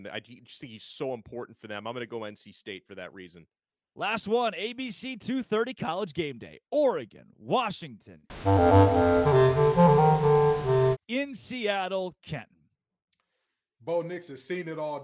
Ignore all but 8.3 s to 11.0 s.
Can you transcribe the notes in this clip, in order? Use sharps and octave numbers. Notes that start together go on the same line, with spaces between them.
G2
F2
G2
F2
D3
C3
D3
F3
D3
D#3
D3
C3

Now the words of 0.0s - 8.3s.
the. I just think he's so important for them. I'm going to go NC State for that reason. Last one, ABC 230 college game day. Oregon, Washington,